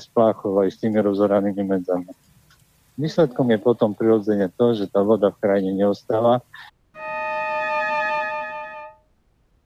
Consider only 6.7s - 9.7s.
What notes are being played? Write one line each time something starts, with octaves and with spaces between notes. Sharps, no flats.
D#5 A5